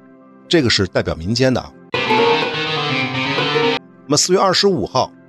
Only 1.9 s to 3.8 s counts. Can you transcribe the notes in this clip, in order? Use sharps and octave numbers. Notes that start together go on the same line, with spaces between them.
C3 B4
B2 A4
C#3 A#4
D3
D#3
B4
D#3
D#3
D3
C3
C3
C#3
D#3
D3 B4
A#4
C3